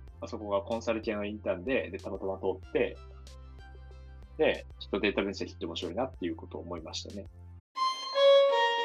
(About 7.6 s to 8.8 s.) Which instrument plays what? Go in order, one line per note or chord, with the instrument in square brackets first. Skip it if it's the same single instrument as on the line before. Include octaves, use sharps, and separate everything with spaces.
[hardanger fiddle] C6
C#5
A#4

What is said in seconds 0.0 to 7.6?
まあそこがコンサル系のインターンで、で、たまたま通って、で、ちょっとデータ分析って面白いなっていうことを思いましたね。